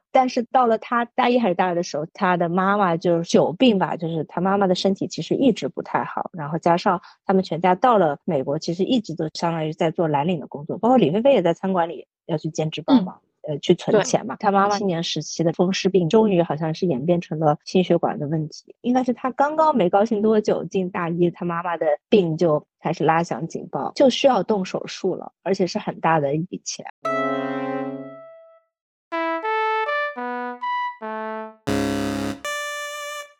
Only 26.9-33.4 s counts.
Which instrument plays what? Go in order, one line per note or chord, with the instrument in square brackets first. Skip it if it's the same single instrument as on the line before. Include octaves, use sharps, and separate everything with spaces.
[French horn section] C#3 C4 [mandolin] E5
[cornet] E4
A4
D5
B3
B5
A3
[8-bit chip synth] C#2 G#2 C#3
D5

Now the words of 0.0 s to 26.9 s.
但是到了他大一还是大二的时候，他的妈妈就是久病吧，就是他妈妈的身体其实一直不太好，然后加上他们全家到了美国，其实一直都相当于在做蓝领的工作，包括李菲菲也在餐馆里要去兼职帮忙。呃，去存钱嘛。他妈妈青年时期的风湿病，终于好像是演变成了心血管的问题。应该是他刚刚没高兴多久进大一，他妈妈的病就开始拉响警报，就需要动手术了，而且是很大的一笔钱。